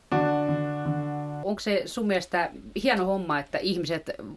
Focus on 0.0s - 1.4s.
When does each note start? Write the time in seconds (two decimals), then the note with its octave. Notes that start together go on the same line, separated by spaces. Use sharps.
0.12 D3 D4 F#4
0.48 D3
0.85 D3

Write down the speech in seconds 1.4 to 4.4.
onko se sun mielestä hieno homma, että ihmiset